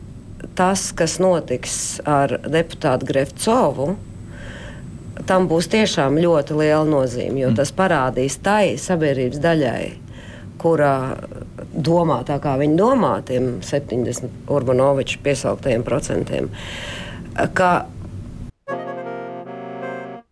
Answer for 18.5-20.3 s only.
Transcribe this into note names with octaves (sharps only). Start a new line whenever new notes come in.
C3 F3 A#3 C#5
D#5
C#5
C5
A#4
C3 F#3 A#3
C5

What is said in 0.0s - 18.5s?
tas, kas notiks ar deputātu Grefcovu, tam būs tiešām ļoti liela nozīme, jo mm. tas parādīs tai sabiedrības daļai, kurā domā tā, kā viņi domā, tiem 70 Urbanoviču piesauktajiem procentiem, ka